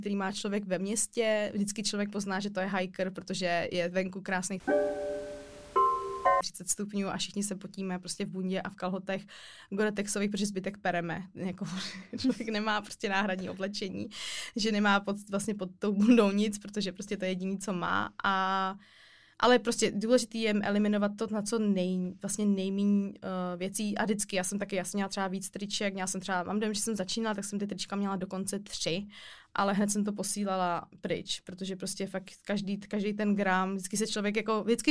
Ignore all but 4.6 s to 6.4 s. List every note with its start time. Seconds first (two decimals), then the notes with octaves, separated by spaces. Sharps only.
4.67 C#4 D4 G#4 D5
5.76 G4 A#4 C6
6.25 C#5 E5 F#5 C6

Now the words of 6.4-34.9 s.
30 stupňů a všichni se potíme prostě v bundě a v kalhotech Goretexových, protože zbytek pereme. Jako, člověk nemá prostě náhradní oblečení, že nemá pod, vlastně pod tou bundou nic, protože prostě to je jediný, co má a ale prostě důležitý je eliminovat to na co nej, vlastně nejméně uh, věcí. A vždycky, já jsem taky, já jsem měla třeba víc triček, měla jsem třeba, mám dojem, že jsem začínala, tak jsem ty trička měla dokonce tři ale hned jsem to posílala pryč, protože prostě fakt každý, každý ten gram, vždycky se člověk jako, vždycky